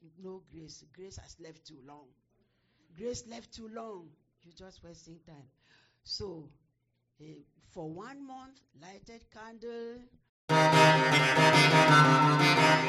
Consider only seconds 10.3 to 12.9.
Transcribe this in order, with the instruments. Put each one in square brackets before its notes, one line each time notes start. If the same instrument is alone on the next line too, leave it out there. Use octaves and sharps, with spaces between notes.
[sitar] C3 D#3
C3 D#3
C3
D3
C3
C3 D#3
D3 F3
C3 D#3
D3
C3
D3
D3 F3
C3 D#3